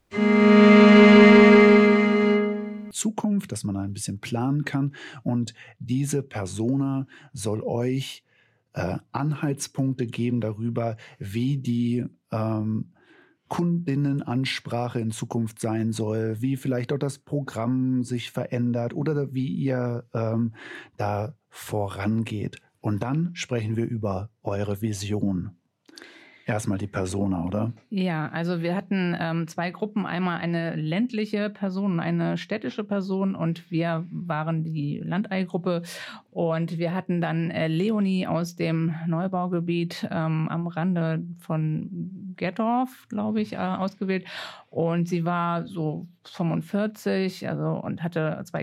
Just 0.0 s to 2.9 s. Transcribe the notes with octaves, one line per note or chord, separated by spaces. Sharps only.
G#3 A#3 G#4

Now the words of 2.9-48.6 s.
Zukunft, dass man ein bisschen planen kann. Und diese Persona soll euch äh, Anhaltspunkte geben darüber, wie die ähm, Kundinnenansprache in Zukunft sein soll, wie vielleicht auch das Programm sich verändert oder wie ihr ähm, da vorangeht. Und dann sprechen wir über eure Vision erstmal die Persona, oder? Ja, also wir hatten ähm, zwei Gruppen, einmal eine ländliche Person eine städtische Person und wir waren die Landeigruppe. Und wir hatten dann äh, Leonie aus dem Neubaugebiet ähm, am Rande von Gerdorf, glaube ich, äh, ausgewählt. Und sie war so 45, also und hatte zwei